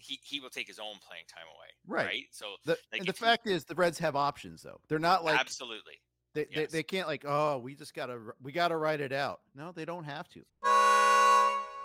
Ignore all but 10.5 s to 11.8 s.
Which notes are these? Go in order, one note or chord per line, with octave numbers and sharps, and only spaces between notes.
G#3 B4 C#5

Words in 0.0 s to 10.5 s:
He he will take his own playing time away. Right. Right. So the, like, and the he- fact is, the Reds have options though. They're not like absolutely. they, they, yes. they can't like oh we just gotta we gotta write it out. No, they don't have to.